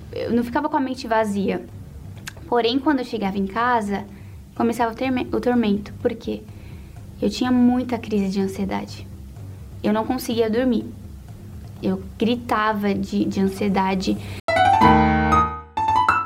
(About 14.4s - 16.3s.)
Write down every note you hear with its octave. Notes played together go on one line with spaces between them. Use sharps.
E5
F#5
G5
A5
D#2 D#3 A3 B5
D#6
A5
A5
B5
E6